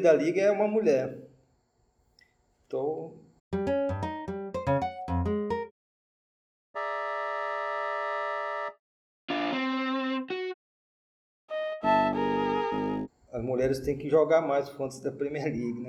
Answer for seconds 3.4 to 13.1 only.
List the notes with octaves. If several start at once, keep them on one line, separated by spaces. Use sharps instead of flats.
G3
C#4
G2
D#4
G3
C5
C#3
F#5
F2
G#3
A#4
G#4 D5 E5 A#5
D4 F4
C4
F#4
D#5
G1 E5 A5
G#4 A#4
G#1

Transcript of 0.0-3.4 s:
da liga é uma mulher. Então,